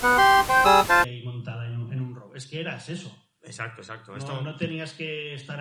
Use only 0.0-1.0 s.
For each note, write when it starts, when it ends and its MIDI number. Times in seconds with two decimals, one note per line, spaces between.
0.03 0.17 59
0.03 0.17 78
0.18 0.40 67
0.18 0.40 84
0.49 0.64 72
0.49 0.64 79
0.65 0.80 55
0.65 0.80 68
0.65 0.80 87
0.65 0.80 88
0.89 1.02 65
0.89 1.02 72
0.89 1.02 81